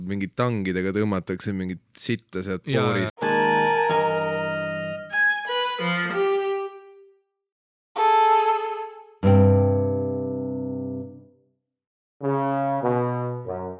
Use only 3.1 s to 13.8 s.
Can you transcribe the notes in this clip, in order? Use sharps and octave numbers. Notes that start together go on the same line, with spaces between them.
A#2 D#3 G#3 A#4 G#5 A5 F#6
G2 E3 D#5 G#5 F6
G#5
B4
F3
G4
G#4 A4
G2 C3 C4 G5
C#3
B2
F#2